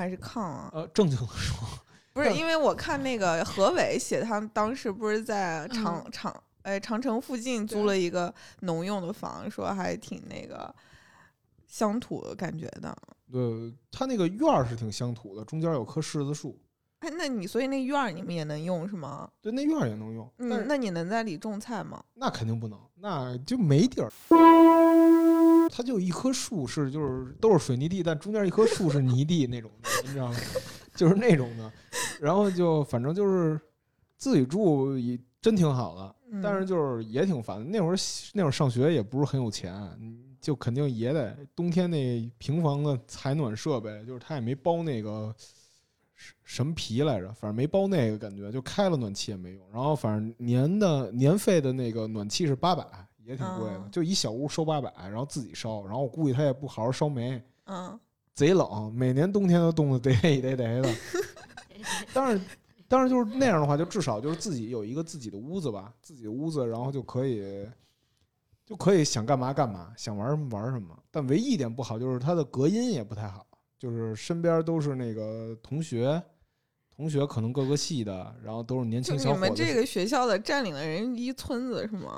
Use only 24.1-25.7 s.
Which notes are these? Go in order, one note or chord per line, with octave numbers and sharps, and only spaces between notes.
E4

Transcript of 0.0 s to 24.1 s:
还是炕啊？呃，正经的说，不是，因为我看那个何伟写，他当时不是在长、嗯长哎长城附近租了一个农用的房，说还挺那个乡土的感觉的。对他那个院儿是挺乡土的，中间有棵柿子树，哎，那你所以那院儿你们也能用是吗？对，那院儿也能用。那，嗯那你能在里种菜吗？那肯定不能，那就没地儿。